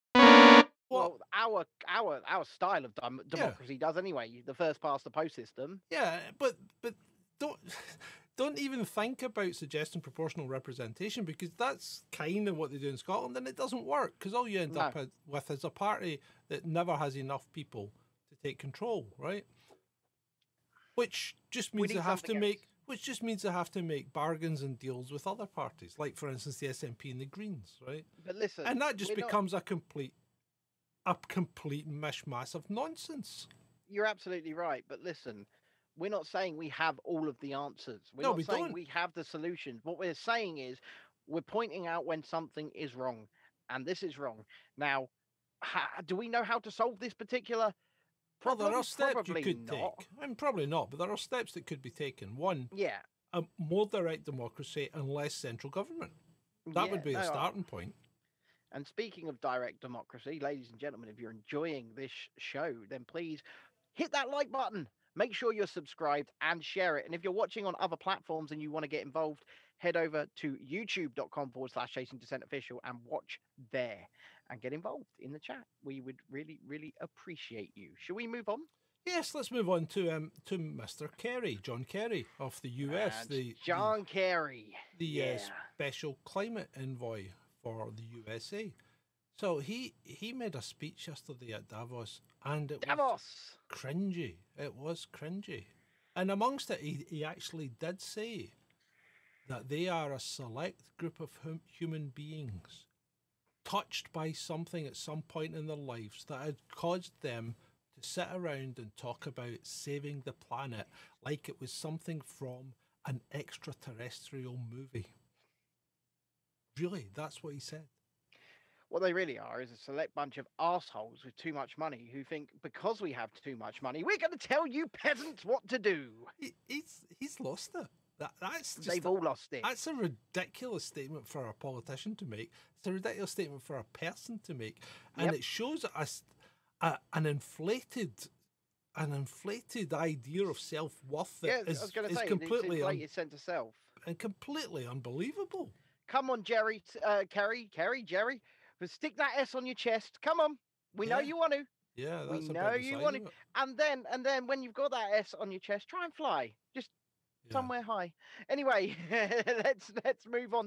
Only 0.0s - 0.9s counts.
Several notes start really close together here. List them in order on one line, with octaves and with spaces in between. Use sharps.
B3 C#4 A#3 D4